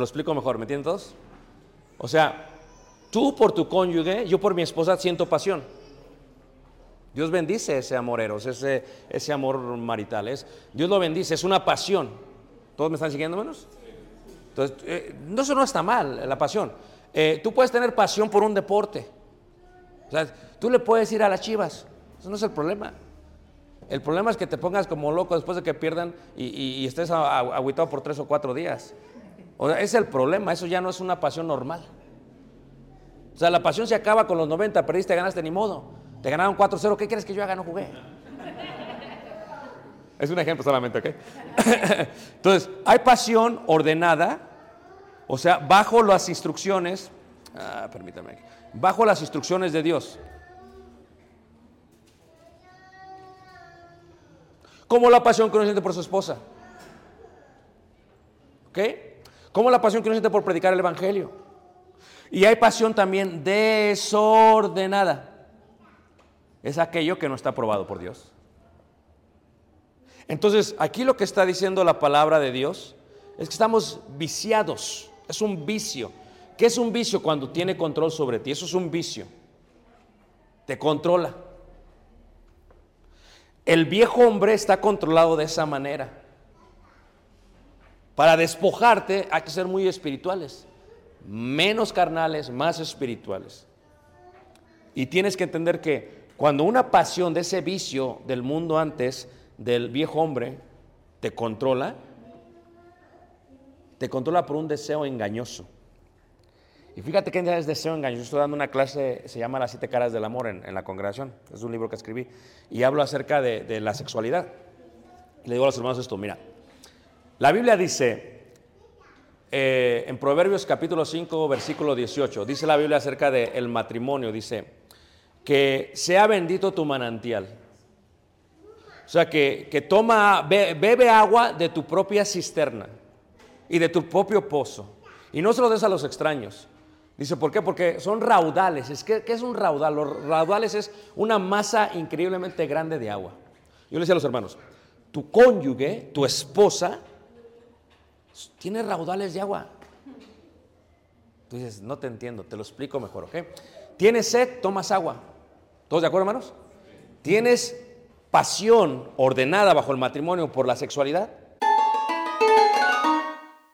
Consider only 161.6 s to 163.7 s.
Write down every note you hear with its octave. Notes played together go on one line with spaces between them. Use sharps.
G#4 A5
C#5
C#5
E4
D#5
A4
A5
G#4 G#5
C#5 G#5
F#5
C#5 D#6
D#4 C#6